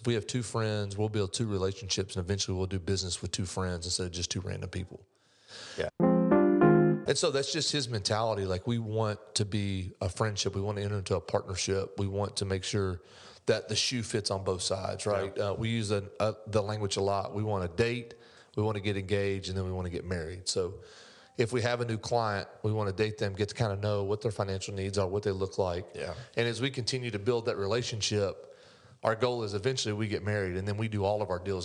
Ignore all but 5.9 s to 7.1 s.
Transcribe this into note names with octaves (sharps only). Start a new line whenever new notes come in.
F3 G#3 C4
G3 D4 F4
D#3 G#3 C4 F4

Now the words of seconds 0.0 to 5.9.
If we have two friends, we'll build two relationships, and eventually we'll do business with two friends instead of just two random people." Yeah.